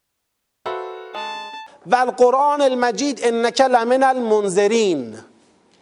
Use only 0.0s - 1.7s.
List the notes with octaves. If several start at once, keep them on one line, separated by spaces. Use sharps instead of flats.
F#4 A4 B4 C5 E5 F5
G#3 A5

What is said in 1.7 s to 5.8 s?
و القرآن المجید انک لمن المنذرین.